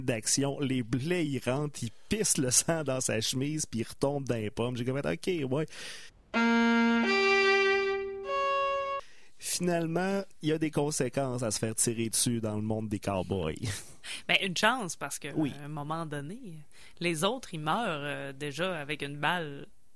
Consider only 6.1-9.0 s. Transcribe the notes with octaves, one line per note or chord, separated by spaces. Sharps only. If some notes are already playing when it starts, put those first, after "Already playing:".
A#3
G4
C#5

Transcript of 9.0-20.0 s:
Finalement, il y a des conséquences à se faire tirer dessus dans le monde des cowboys. Ben, une chance, parce que Oui. à un moment donné, les autres, ils meurent euh, déjà avec une balle.